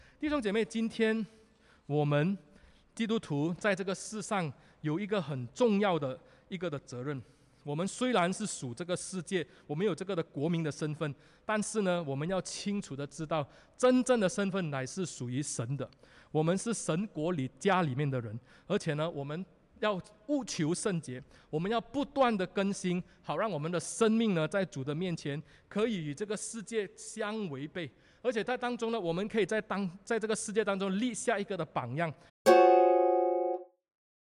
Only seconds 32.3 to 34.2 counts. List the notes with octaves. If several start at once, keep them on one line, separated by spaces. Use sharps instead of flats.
F4 F#4 G#4 C5 C#5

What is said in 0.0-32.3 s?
弟兄姐妹，今天我们基督徒在这个世上有一个很重要的一个的责任。我们虽然是属这个世界，我们有这个的国民的身份，但是呢，我们要清楚的知道，真正的身份乃是属于神的。我们是神国里家里面的人，而且呢，我们。要务求圣洁，我们要不断的更新，好让我们的生命呢，在主的面前可以与这个世界相违背，而且在当中呢，我们可以在当在这个世界当中立下一个的榜样。